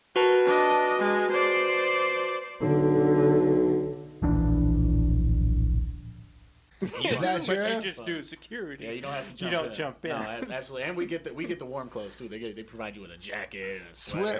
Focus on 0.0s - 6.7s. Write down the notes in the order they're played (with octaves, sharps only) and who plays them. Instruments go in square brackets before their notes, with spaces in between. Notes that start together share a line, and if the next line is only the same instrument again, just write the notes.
[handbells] F#4 B4 A5 [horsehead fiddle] A#4
[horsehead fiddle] D4 D#5
G#3
C5 D5
[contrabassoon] B1 [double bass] D3
[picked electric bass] D1 A#1 E3 D4